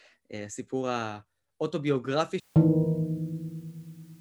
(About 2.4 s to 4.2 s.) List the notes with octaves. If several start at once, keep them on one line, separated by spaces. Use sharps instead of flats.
D#3 E3